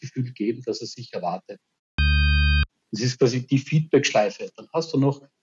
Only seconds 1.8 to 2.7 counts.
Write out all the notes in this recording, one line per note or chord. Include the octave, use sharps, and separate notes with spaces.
D2 D#6 G6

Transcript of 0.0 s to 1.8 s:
Gefühl geben, dass er sich erwartet.